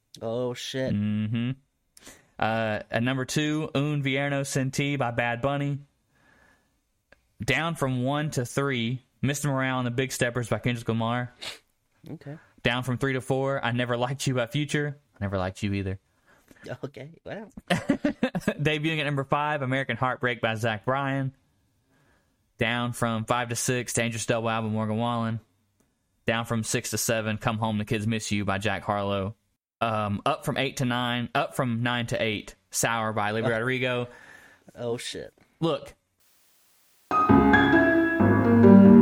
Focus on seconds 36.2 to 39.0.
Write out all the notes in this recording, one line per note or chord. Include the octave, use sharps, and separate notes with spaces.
D#6
C#2
G#6
E4
G#1
A#3
G3
D#2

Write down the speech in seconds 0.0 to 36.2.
Oh shit! Mm. Uh, at number two, Un Verano Sin Ti by Bad Bunny. Down from one to three, Mr. Morale and the Big Steppers by Kendrick Lamar. Okay, Down from three to four, I Never Liked You by Future. I never liked you either. okay. Well, Debuting at number five, American Heartbreak by Zach Bryan. Down from five to six, Dangerous Double Album, Morgan Wallen. Down from six to seven, Come Home, The Kids Miss You by Jack Harlow. Um, up from eight to nine, up from nine to eight, Sour by Olivia Rodrigo. oh shit! Look,